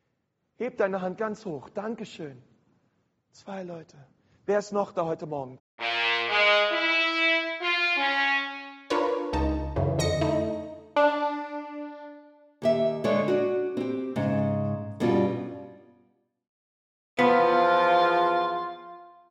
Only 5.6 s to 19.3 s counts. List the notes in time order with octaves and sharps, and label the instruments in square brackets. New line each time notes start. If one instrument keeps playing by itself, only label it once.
[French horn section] A#2
G#3
E4
F4
C#4
[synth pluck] D4 F4 A#4 B4 C#5
C#2 D#4 A5
F#2 C#3 E3
F2 D3 D#5 A#6 C#7
A3 D#4 E4
[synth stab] D4
[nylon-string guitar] D#2 G4 E5
D3 G#3 D4 A4 C#5
D4 F#4
C4 G4
G#2 C#3
G2 B2 G3 C#4 F4
[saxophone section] E2 F3 [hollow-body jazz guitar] B3 [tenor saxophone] F4